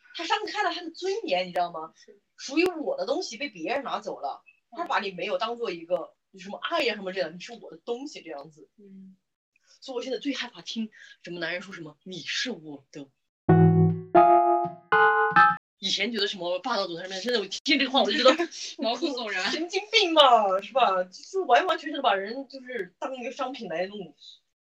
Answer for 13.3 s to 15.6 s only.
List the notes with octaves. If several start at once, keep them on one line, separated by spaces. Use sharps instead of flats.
G#2 E3 F#4
F4 E5 F5 G#5 D#6
A4 G#5 C6 D#6 F6 F#6
G#5 D#6 E6 G6 A6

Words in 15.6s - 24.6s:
以前觉得什么霸道总裁什么，现在我听这个话我就觉得毛骨悚然。神经病嘛，是吧？就是完完全全的把人就是当一个商品来弄。